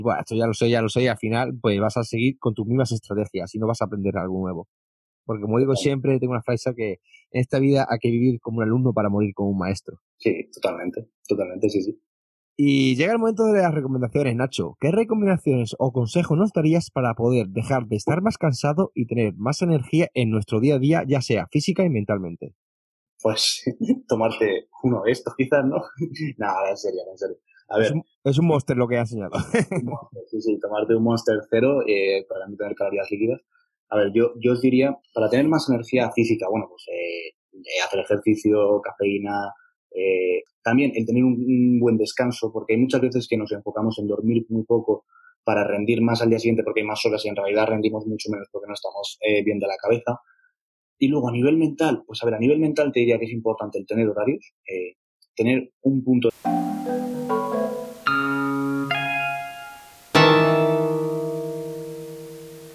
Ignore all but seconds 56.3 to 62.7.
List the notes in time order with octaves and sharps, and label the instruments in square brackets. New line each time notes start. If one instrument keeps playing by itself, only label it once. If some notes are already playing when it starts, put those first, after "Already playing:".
[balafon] F3 A#3 B3 D4 F5 G5
G#3
B3 B4
D#3
G3 B3 A4 B5 C#6
A3 B4 C5 E5
[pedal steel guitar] C#3 D#6 F6
F5 G#5
[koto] D#3 E3 E5 A5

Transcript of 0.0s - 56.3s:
bueno, esto ya lo sé, ya lo sé, y al final pues vas a seguir con tus mismas estrategias y no vas a aprender algo nuevo. Porque como digo siempre, tengo una frase que en esta vida hay que vivir como un alumno para morir como un maestro. Sí, totalmente, totalmente, sí, sí. Y llega el momento de las recomendaciones, Nacho. ¿Qué recomendaciones o consejos nos darías para poder dejar de estar más cansado y tener más energía en nuestro día a día, ya sea física y mentalmente? Pues tomarte uno de estos quizás, ¿no? Nada, en serio, en serio. A ver. Es un, monster lo que ha enseñado. sí, sí, tomarte un monster cero eh, para no tener calorías líquidas. A ver, yo, yo os diría, para tener más energía física, bueno, pues eh, eh hacer ejercicio, cafeína, eh, también el tener un, buen descanso, porque hay muchas veces que nos enfocamos en dormir muy poco para rendir más al día siguiente porque hay más horas y en realidad rendimos mucho menos porque no estamos eh, bien de la cabeza. Y luego a nivel mental, pues a ver, a nivel mental te diría que es importante el tener horarios, eh, tener un punto